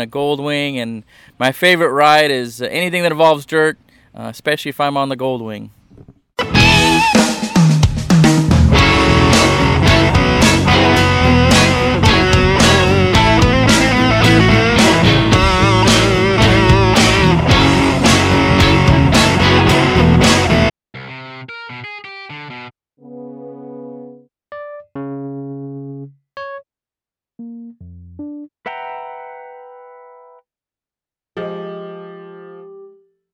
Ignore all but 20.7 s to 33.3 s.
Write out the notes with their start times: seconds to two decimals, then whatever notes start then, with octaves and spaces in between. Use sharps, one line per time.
20.95 C2
21.09 C3
21.49 A#4
21.70 B2
21.84 G#4
22.05 G4
22.30 D3
22.50 B2
23.00 C#3 B3
24.52 D5
24.95 C#3
26.37 C#5
27.39 A#3
27.81 F2
28.19 D4
28.66 B4 E5 F#5 G5 A#5
31.37 F3 G#3 G4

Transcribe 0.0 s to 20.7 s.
a Goldwing, and my favorite ride is anything that involves dirt, uh, especially if I'm on the Goldwing.